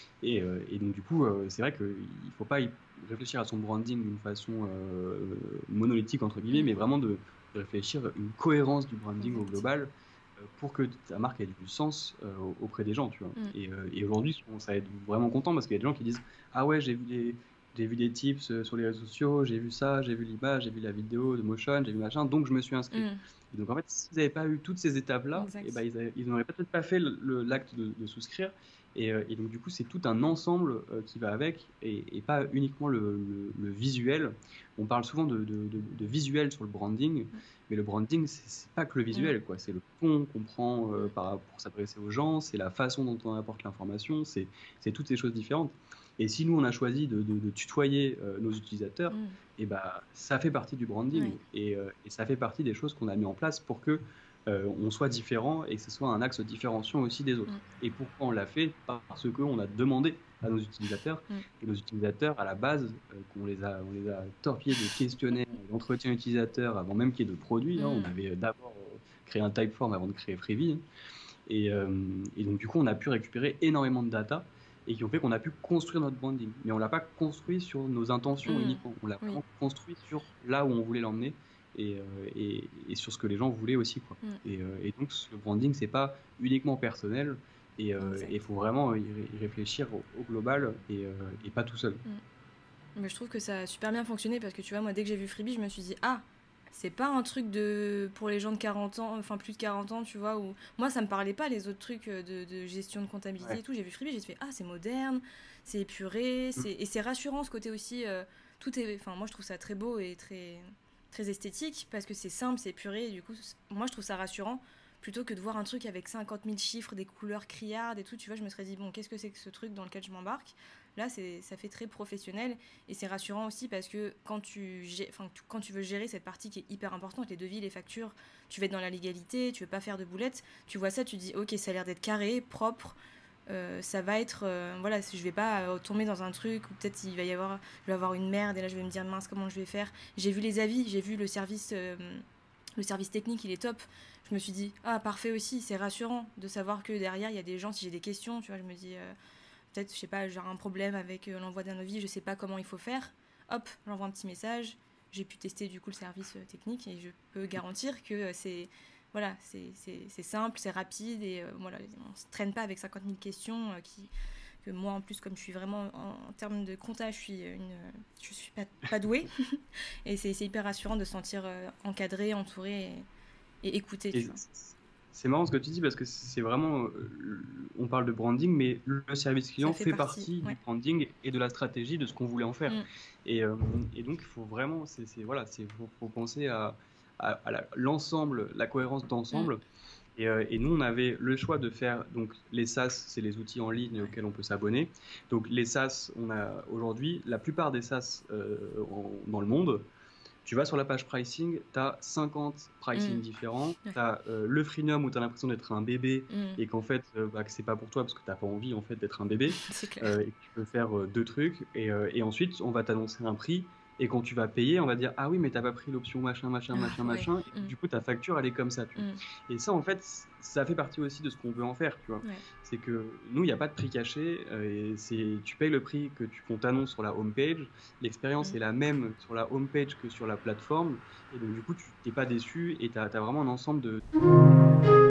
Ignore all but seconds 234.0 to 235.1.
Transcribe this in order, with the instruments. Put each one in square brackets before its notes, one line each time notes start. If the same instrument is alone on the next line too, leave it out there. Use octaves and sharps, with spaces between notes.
[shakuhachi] D#4
[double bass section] C3 D#3 [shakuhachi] F4
[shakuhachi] G#4